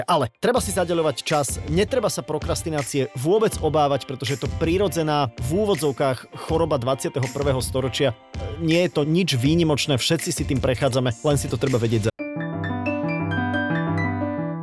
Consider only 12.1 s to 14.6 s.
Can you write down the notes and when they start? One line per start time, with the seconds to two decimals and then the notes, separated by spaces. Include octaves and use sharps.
12.19 D4 D7
12.36 E3 A6
12.53 G2
12.64 A6
12.69 B3
12.86 D4 E7
13.03 E3
13.09 D7
13.20 G2
13.31 G6
13.37 B3
13.53 D4 G6
13.70 E3
13.75 A6
13.87 G2
13.98 B6
14.04 B3
14.21 D4
14.38 E3